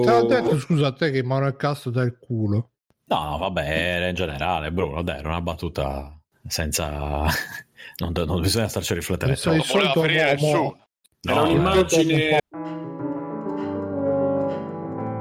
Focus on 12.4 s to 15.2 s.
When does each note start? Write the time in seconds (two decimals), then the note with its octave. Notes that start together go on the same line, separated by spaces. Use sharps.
12.53 E3 D#4
12.69 E3
12.84 C#3
12.99 C#3 D4
13.15 E3
13.30 A3
13.45 G3 D4
13.60 G2
13.75 A#3
13.91 D3 C#4
14.06 D3
14.21 G3
14.37 E3
14.53 A3
14.67 E3
14.83 A2 C4
14.98 A2